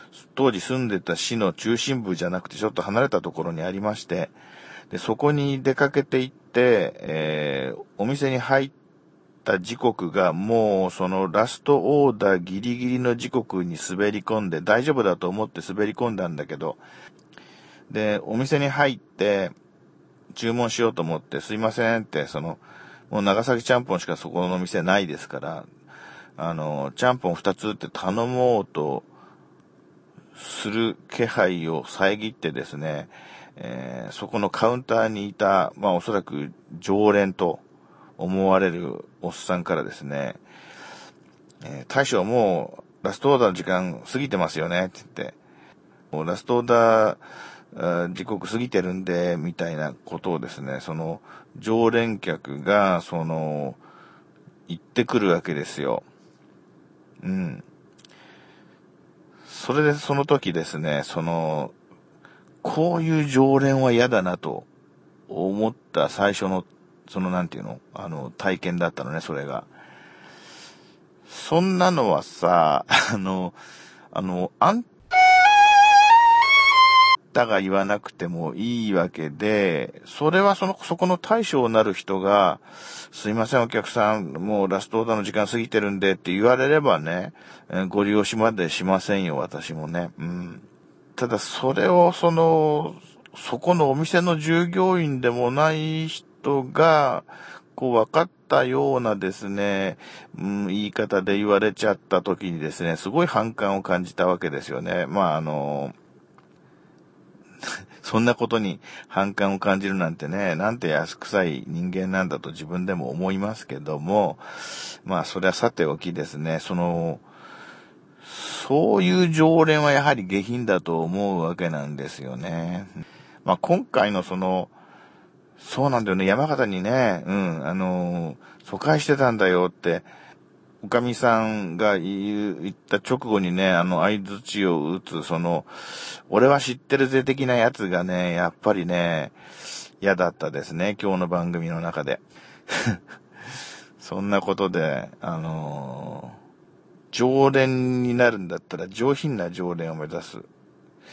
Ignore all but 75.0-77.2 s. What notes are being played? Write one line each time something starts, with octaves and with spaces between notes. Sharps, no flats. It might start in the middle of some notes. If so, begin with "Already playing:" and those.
F#5
G#5
A#5
C#6
C6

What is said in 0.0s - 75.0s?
当時住んでた市の中心部じゃなくてちょっと離れたところにありまして、で、そこに出かけて行って、えー、お店に入った時刻がもうそのラストオーダーギリギリの時刻に滑り込んで大丈夫だと思って滑り込んだんだけど、で、お店に入って、注文しようと思って、すいませんって、その、もう長崎ちゃんぽんしかそこの店ないですから、あの、ちゃんぽん二つって頼もうとする気配を遮ってですね、えー、そこのカウンターにいた、まあおそらく常連と思われるおっさんからですね、えー、大将もうラストオーダーの時間過ぎてますよねって言って、もうラストオーダー時刻過ぎてるんで、みたいなことをですね、その常連客が、その、言ってくるわけですよ。うん。それでその時ですね、その、こういう常連は嫌だなと思った最初の、そのなんていうの？あの、体験だったのね、それが。そんなのはさ、あの、あの、あん